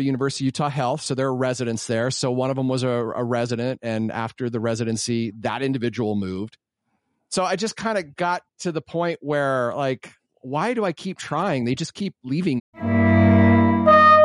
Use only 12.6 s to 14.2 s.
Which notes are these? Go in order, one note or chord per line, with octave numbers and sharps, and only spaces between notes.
G2 A#3 E4
D#5